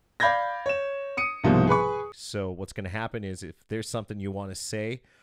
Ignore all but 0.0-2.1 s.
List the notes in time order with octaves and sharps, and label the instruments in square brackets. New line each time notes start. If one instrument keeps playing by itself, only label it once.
[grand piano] D5 F5 B5 G6 G#6 A#6
C#5 E7
D#6 C#7 D#7
C2 G#2 B2 F3 G3 A#3
G#4 B4 B5 C#6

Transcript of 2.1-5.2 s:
So what's going to happen is if there's something you want to say,